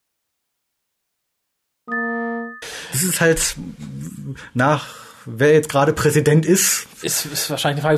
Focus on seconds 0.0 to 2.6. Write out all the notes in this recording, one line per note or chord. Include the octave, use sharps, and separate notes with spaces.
A#3 D#6 A6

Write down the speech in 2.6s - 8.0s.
das ist halt nach, wer jetzt gerade Präsident ist, Ist, ist wahrscheinlich eine Frage.